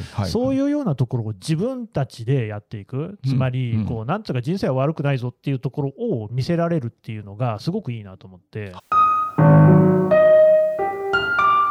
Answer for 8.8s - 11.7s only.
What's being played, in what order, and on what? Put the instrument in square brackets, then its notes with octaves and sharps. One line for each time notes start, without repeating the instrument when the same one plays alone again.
[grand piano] D#6
G#1
F#3
D#5
G4
F6
D6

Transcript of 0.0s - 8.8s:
はい。そういうようなところを自分たちでやっていく。つまり、うんこう、なんとか人生は悪くないぞっていうところを見せられるっていうのが、すごくいいなと思って。